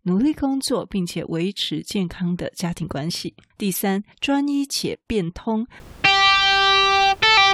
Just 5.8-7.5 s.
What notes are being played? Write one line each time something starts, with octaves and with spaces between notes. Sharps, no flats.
G4
A4
G4